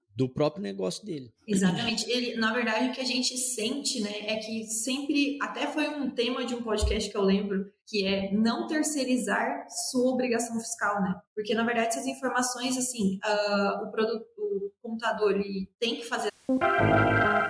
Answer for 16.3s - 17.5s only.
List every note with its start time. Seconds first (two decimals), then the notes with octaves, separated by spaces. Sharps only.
16.49 C4
16.61 F4 G4 E5 F5 G5
16.80 G#1 A2
17.24 G#3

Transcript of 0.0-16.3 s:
Do próprio negócio dele. Exatamente. Ele, na verdade, o que a gente sente, né, é que sempre, até foi um tema de um podcast que eu lembro, que é não terceirizar sua obrigação fiscal, né? Porque, na verdade, essas informações, assim, uh, o, produto, o computador ele tem que fazer